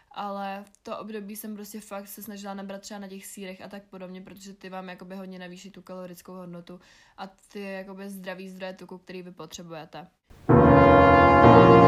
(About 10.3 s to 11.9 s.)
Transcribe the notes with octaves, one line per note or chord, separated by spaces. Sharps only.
F1 D#2 D#3 C#4 F4
C2 A#2 F3 A#3 D#4